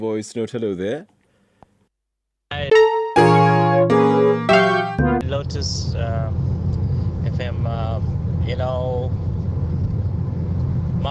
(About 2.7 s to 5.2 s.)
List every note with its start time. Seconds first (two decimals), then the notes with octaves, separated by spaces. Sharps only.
2.71 A4 A#5
3.16 A#2 E3 D4 F4 G#4 A#4 C#5 G#5
3.90 A#3 C#4 G#4 B4
4.49 F#3 G4 E5 F5 C#6 G6
4.99 D2 A#3 B3 F4 G6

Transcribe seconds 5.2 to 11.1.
Lotus uh, FM. Uh, you know, my